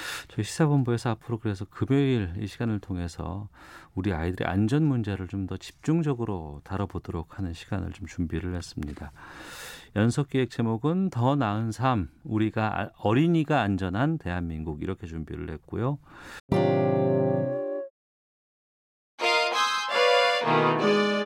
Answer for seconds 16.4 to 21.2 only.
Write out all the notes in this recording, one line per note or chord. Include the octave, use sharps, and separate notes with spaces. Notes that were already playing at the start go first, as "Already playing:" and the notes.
A2 C3 D#3 F#3 D4 F4 G4 C#5
F4 A#4 D#5 F5
G#5 C6 D#6 E6 G6
B4 C#5 D5 F5
B2 D#3 E3 A3 A#3
G#3 D5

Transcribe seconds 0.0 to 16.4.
저희 시사본부에서 앞으로 그래서 금요일 이 시간을 통해서 우리 아이들의 안전 문제를 좀 더 집중적으로 다뤄보도록 하는 시간을 좀 준비를 했습니다. 연석기획 제목은 더 나은 삶, 우리가 어린이가 안전한 대한민국 이렇게 준비를 했고요.